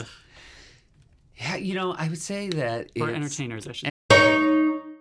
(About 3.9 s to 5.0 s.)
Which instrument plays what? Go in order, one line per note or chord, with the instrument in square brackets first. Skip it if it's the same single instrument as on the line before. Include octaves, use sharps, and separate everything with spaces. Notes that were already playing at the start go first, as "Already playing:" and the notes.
[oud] D#4 C#5